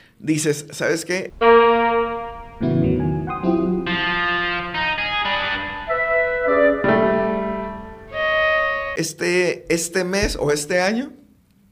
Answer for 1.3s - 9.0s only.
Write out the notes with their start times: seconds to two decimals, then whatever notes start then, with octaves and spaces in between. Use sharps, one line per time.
1.42 A#3
2.61 A2 C#3 E3 B3 E4 F#4
2.82 E2 D#3 F#3
3.00 G#5
3.27 F#5 G5 C6 D#6
3.43 F#3 C4 E4 F4 G4
3.87 F3
4.74 D#4
4.98 G#4
5.25 D4 B4
5.89 B4 E5
6.47 C#4 G#4 D5
6.84 G3 A3
8.11 C#5 D#5